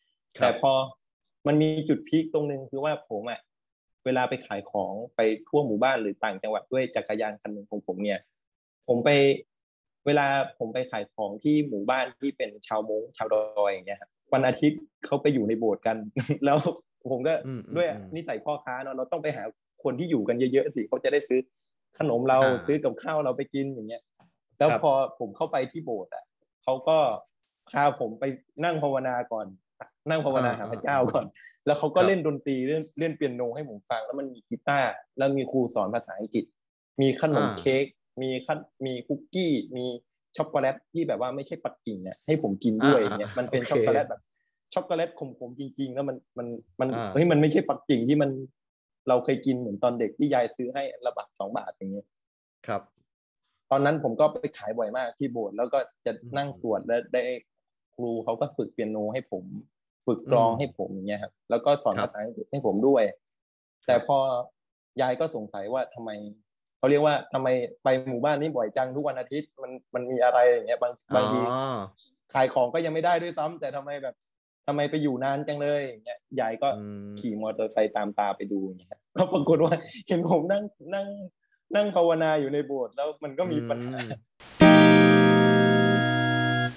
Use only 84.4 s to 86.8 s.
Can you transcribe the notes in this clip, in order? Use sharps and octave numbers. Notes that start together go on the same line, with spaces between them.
B2 F3 A3 D#4 G4 F5 G5 G#6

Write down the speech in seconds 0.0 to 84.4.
ครับแต่พอมันมีจุดพีคตรงนึงคือว่าผมอะเวลาไปขายของไปทั่วหมู่บ้านหรือต่างจังหวัดด้วยจักรยานคันหนึ่งของผมเนี่ยผมไปเวลาผมไปขายของที่หมู่บ้านที่เป็นชาวมงชาวดอยอย่างเงี้ยครับวันอาทิตย์เขาไปอยู่ในโบสถ์กันแล้วผมก็อืมอืมด้วยอืมนิสัยพ่อค้าเนาะเราต้องไปหาคนที่อยู่กันเยอะๆสิเขาจะได้ซื้อขนมเราอ่าซื้อกับข้าวเราไปกินอย่างเงี้ยแล้วครับพอผมเข้าไปที่โบสถ์อะเขาก็พาผมไปนั่งภาวนาก่อนนั่งภาวนาหาพระเจ้าก่อนแล้วเขาก็เล่นดนตรีเล่นเล่นเปียโนให้ผมฟัง แล้วมันมีกีตาร์แล้วมีครูสอนภาษาอังกฤษมีขนมเค้กมีขนมีคุกกี้ มีช็อกโกแลตที่แบบว่าไม่ใช่ปักกิ่งเนี่ยให้ผมกินด้วยอย่างเงี้ยมันเป็นช็อกโกแลตแบบช็อกโกแลตขมๆจริง ๆ แล้วมันมันมันเฮ้ยมันไม่ใช่ปักกิ่งที่มันเราเคยกินเหมือนตอนเด็กที่ยายซื้อให้ละบาทสองบาทอย่างเงี้ยครับตอนนั้นผมก็ไปขายบ่อยมากที่โบสถ์แล้วก็จะนั่งสวดแล้วได้ครูเขาก็ฝึกเปียโนให้ผมฝึกกลองอืมให้ผมอย่างเงี้ยครับแล้วก็สอนครับภาษาอังกฤษให้ผมด้วยแต่พอยายก็สงสัยว่าทำไมเขาเรียกว่าทำไมไปหมู่บ้านนี้บ่อยจังทุกวันอาทิตย์มันมันมีอะไรอย่างเงี้ยบางบางทีอ๋อขายของก็ยังไม่ได้ด้วยซ้ำแต่ทำไมแบบทำไมไปอยู่นานจังเลยอย่างเงี้ยยายก็อืมขี่มอเตอร์ไซค์ตามตาไปดูอย่างเงี้ยก็ปรากฏว่าเห็นผมนั่งนั่งนั่งภาวนาอยู่ในโบสถ์แล้วมันก็มีปัญหาอืม